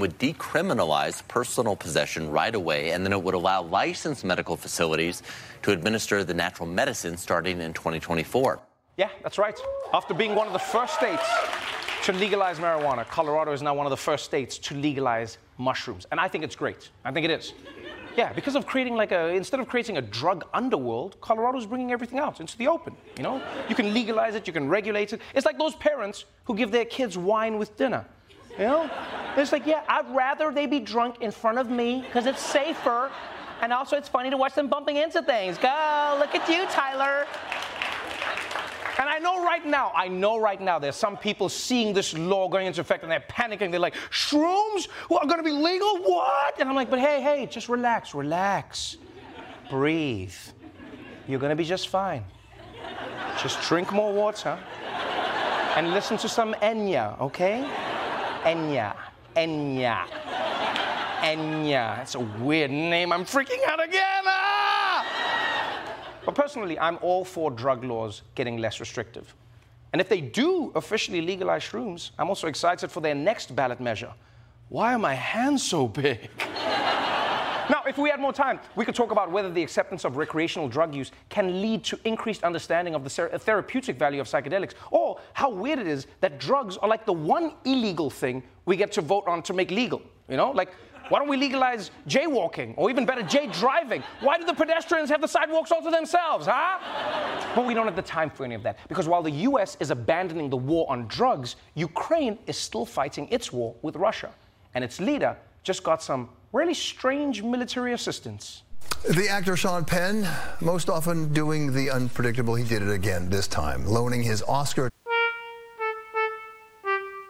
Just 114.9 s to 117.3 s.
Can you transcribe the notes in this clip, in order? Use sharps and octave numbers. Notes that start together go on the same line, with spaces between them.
A#4
A4
A4
G4